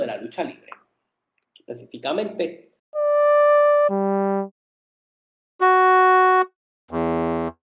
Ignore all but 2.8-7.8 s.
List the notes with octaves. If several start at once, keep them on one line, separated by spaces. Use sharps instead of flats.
D5
G3
F#4
E2